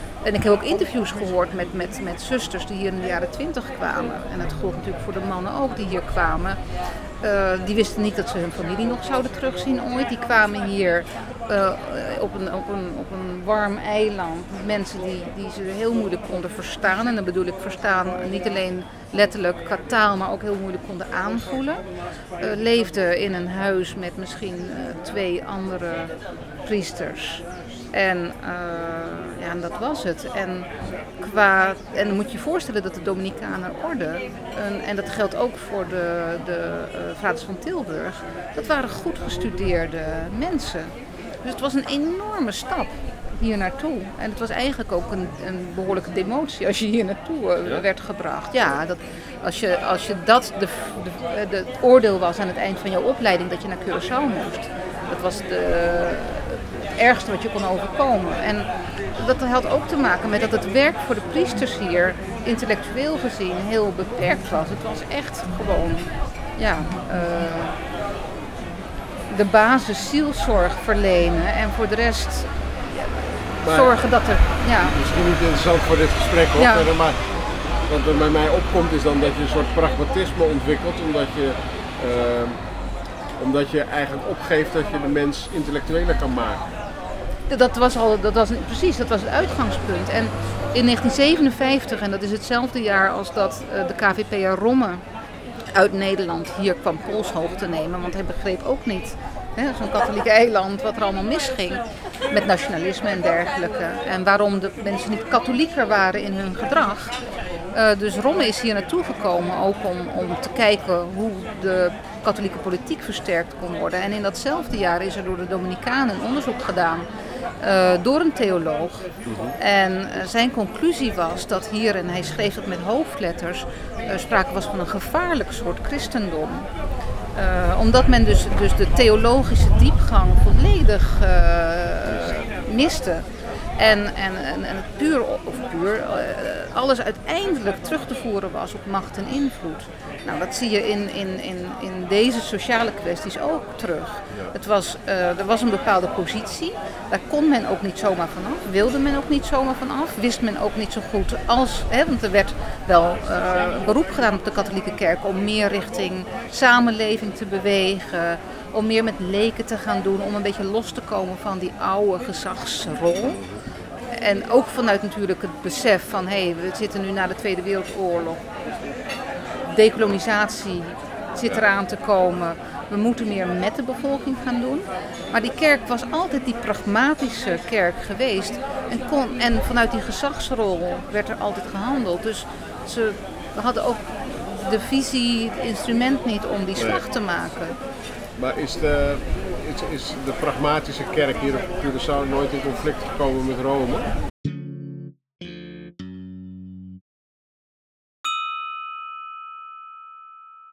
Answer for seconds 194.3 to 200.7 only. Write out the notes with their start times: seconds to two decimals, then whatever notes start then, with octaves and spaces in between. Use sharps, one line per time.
194.44 C#3 F3 A3 C#4
195.41 D2 F3
195.99 F#2
198.25 D#6 E6 D#7 F#7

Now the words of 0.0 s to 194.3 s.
en ik heb ook interviews gehoord met, met, met zusters die hier in de jaren twintig kwamen. En dat gold natuurlijk voor de mannen ook die hier kwamen. Uh, die wisten niet dat ze hun familie nog zouden terugzien ooit. Die kwamen hier uh, op, een, op, een, op een warm eiland. Mensen die, die ze heel moeilijk konden verstaan. En dan bedoel ik verstaan niet alleen letterlijk qua taal, maar ook heel moeilijk konden aanvoelen. Uh, leefden in een huis met misschien twee andere priesters. En, ja, en dat was het. En, qua, en dan moet je je voorstellen dat de Dominicaner orde, en, en dat geldt ook voor de, de Vaders van Tilburg, dat waren goed gestudeerde mensen. Dus het was een enorme stap hier naartoe. En het was eigenlijk ook een, een behoorlijke demotie als je hier naartoe ja? werd gebracht. Ja, dat, als, je, als je dat de, de, de, het oordeel was aan het eind van jouw opleiding dat je naar Curaçao moest. Dat was de, het ergste wat je kon overkomen. En dat had ook te maken met dat het werk voor de priesters hier intellectueel gezien heel beperkt was. Het was echt gewoon ja, uh, de basis zielzorg verlenen en voor de rest maar, zorgen dat er. Ja. Misschien niet interessant voor dit gesprek hoor, ja. maar wat er bij mij opkomt is dan dat je een soort pragmatisme ontwikkelt omdat je. Uh, omdat je eigenlijk opgeeft dat je de mens intellectueler kan maken. Dat was al, dat was, precies, dat was het uitgangspunt. En in 1957, en dat is hetzelfde jaar als dat de KVP Romme uit Nederland hier kwam polshoog te nemen. Want hij begreep ook niet, zo'n katholiek eiland, wat er allemaal misging met nationalisme en dergelijke. En waarom de mensen niet katholieker waren in hun gedrag. Uh, dus Romme is hier naartoe gekomen ook om, om te kijken hoe de katholieke politiek versterkt kon worden. En in datzelfde jaar is er door de Dominicanen een onderzoek gedaan uh, door een theoloog. En uh, zijn conclusie was dat hier, en hij schreef dat met hoofdletters, uh, sprake was van een gevaarlijk soort christendom. omdat men dus, dus de theologische diepgang volledig miste. En, en, en, en het puur, of puur, alles uiteindelijk terug te voeren was op macht en invloed. Nou, dat zie je in, in, in, in deze sociale kwesties ook terug. Het was, uh, er was een bepaalde positie, daar kon men ook niet zomaar vanaf, wilde men ook niet zomaar vanaf, wist men ook niet zo goed als, hè, want er werd wel uh, beroep gedaan op de katholieke kerk om meer richting samenleving te bewegen, om meer met leken te gaan doen, om een beetje los te komen van die oude gezagsrol. En ook vanuit natuurlijk het besef van hé, hey, we zitten nu na de Tweede Wereldoorlog decolonisatie zit eraan te komen. We moeten meer met de bevolking gaan doen. Maar die kerk was altijd die pragmatische kerk geweest. En, kon, en vanuit die gezagsrol werd er altijd gehandeld. Dus ze hadden ook de visie, het instrument niet om die slag te maken. Maar is de, is, de pragmatische kerk hier op Curaçao nooit in conflict gekomen met Rome?